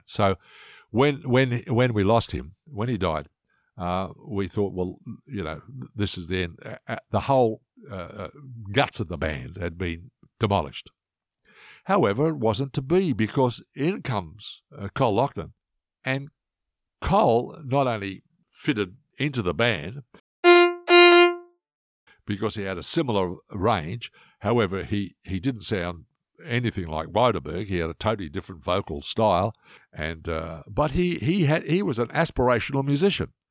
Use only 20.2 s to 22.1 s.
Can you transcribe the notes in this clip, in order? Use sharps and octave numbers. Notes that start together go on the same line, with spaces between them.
F4
F4